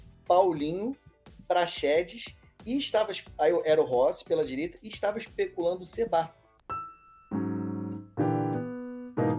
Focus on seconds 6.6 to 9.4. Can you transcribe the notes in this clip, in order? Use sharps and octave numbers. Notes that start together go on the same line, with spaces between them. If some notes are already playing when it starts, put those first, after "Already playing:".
E6
G#2 F#3 C#4
A#2 D3 E3 G4
B3
G#2 B2 E3 A#3 B3 D#4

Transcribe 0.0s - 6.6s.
Paulinho, Prachedes e estava. Aí era o Rossi pela direita e estava especulando o Seba.